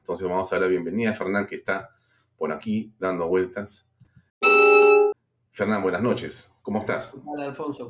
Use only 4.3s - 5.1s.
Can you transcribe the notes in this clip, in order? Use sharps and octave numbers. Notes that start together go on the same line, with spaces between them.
D4 G4 G#4 E6